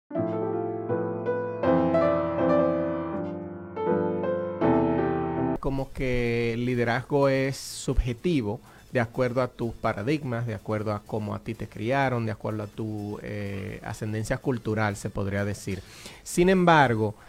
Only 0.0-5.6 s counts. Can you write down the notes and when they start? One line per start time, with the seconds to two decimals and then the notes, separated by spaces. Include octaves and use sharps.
0.10 D4
0.15 A2 F3 E4
0.32 A4
0.42 G4
0.53 F4
0.89 A2 F3 B4
1.26 B4
1.63 F2 E3 C5
1.94 E5
2.01 D5
2.38 F2 E3 C5
2.49 D5
2.59 C5
3.12 G2 F3
3.76 A4
3.86 G2 F3 B4
4.23 C5
4.61 E2 C3 E3 A4
4.98 G4
5.37 C3 E3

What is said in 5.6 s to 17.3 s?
como que el liderazgo es subjetivo de acuerdo a tus paradigmas, de acuerdo a cómo a ti te criaron, de acuerdo a tu eh, ascendencia cultural, se podría decir. Sin embargo,